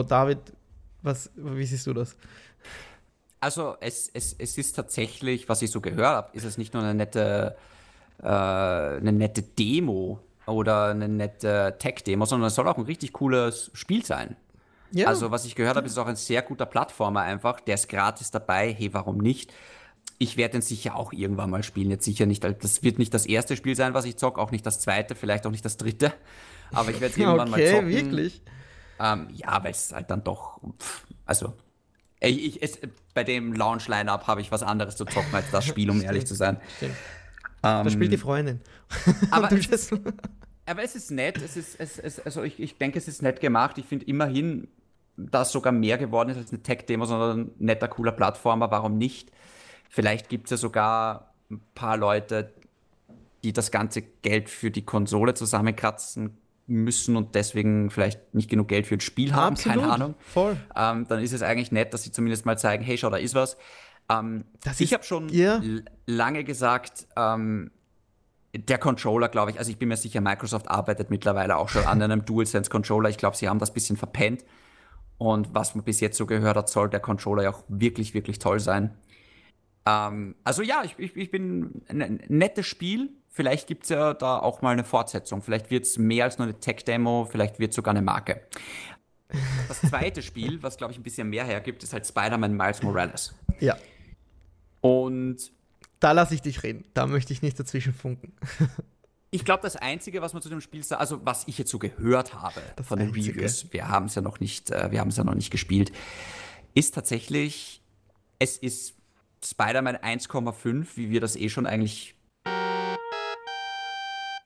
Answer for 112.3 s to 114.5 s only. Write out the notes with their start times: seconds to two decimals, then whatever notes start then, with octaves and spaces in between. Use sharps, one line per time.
112.46 F#3 G4 A#4
113.12 G#4 E5
113.47 G5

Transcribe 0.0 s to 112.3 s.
David, was, wie siehst du das? Also es, es, es ist tatsächlich, was ich so gehört habe, ist es nicht nur eine nette, äh, eine nette Demo oder eine nette Tech-Demo, sondern es soll auch ein richtig cooles Spiel sein. Ja. Also, was ich gehört habe, ist auch ein sehr guter Plattformer einfach. Der ist gratis dabei. Hey, warum nicht? Ich werde den sicher auch irgendwann mal spielen. Jetzt sicher nicht. Das wird nicht das erste Spiel sein, was ich zocke, auch nicht das zweite, vielleicht auch nicht das dritte. Aber ich werde es irgendwann okay, mal zocken. wirklich? Ähm, ja, weil es halt dann doch. Pff, also, ich, ich, es, bei dem Launch-Line-Up habe ich was anderes zu zocken als das Spiel, um ehrlich zu sein. Stimmt. Ähm, da spielt die Freundin. Aber es, aber es ist nett. Es ist, es, es, also ich, ich denke, es ist nett gemacht. Ich finde immerhin, das sogar mehr geworden ist als eine Tech-Demo, sondern ein netter, cooler Plattformer, warum nicht? Vielleicht gibt es ja sogar ein paar Leute, die das ganze Geld für die Konsole zusammenkratzen müssen und deswegen vielleicht nicht genug Geld für ein Spiel haben, Absolut. keine Ahnung. Voll. Ähm, dann ist es eigentlich nett, dass sie zumindest mal zeigen, hey, schau, da ist was. Ähm, ich habe schon ja. lange gesagt, ähm, der Controller, glaube ich, also ich bin mir sicher, Microsoft arbeitet mittlerweile auch schon an einem DualSense Controller. Ich glaube, sie haben das bisschen verpennt. Und was man bis jetzt so gehört hat, soll der Controller ja auch wirklich, wirklich toll sein. Ähm, also ja, ich, ich, ich bin ein nettes Spiel. Vielleicht gibt's ja da auch mal eine Fortsetzung. Vielleicht wird's mehr als nur eine Tech-Demo, vielleicht wird sogar eine Marke. Das zweite Spiel, was glaube ich ein bisschen mehr hergibt, ist halt Spider-Man Miles Morales. Ja. Und da lasse ich dich reden. Da möchte ich nicht dazwischen funken. Ich glaube, das Einzige, was man zu dem Spiel sagt, also was ich jetzt so gehört habe das von den. Reviews, wir haben es ja noch nicht, äh, wir haben es ja noch nicht gespielt, ist tatsächlich, es ist Spider-Man 1,5, wie wir das eh schon eigentlich